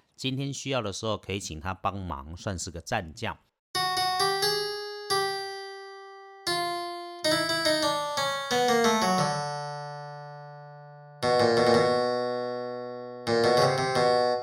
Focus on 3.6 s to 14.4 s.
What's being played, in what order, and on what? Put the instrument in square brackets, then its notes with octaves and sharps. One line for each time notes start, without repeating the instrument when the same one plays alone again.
[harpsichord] F#4
F#4
G4
G#4
G4
F4
D#4
E4
E4
D#4
D4
C#4
B3
A#3
A3
F#3
D3
B2
A#2
B2
A#2
B2
A#2
B2
C#3
C3
C3
B2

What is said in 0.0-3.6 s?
今天需要的时候可以请他帮忙，算是个战将。